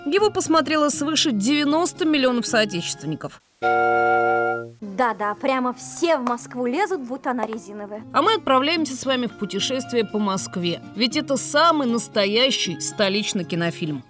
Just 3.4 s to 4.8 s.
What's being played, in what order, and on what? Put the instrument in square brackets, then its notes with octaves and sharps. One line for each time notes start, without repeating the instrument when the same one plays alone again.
[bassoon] A#2 [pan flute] F#5 [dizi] F6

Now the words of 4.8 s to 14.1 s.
Да-да, прямо все в Москву лезут, будто она резиновая. А мы отправляемся с вами в путешествие по Москве. Ведь это самый настоящий столичный кинофильм.